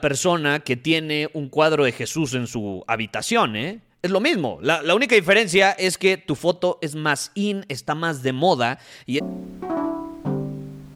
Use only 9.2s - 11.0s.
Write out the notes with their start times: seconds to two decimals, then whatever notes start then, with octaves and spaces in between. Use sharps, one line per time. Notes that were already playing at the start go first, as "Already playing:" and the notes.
Already playing: F#3 A3 C4 D4
9.62 F#4
9.70 E4
9.77 D4
9.84 E4
10.25 D3 G3 C4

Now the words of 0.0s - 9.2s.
persona que tiene un cuadro de Jesús en su habitación, ¿eh? Es lo mismo. La, la, única diferencia es que tu foto es más in, está más de moda y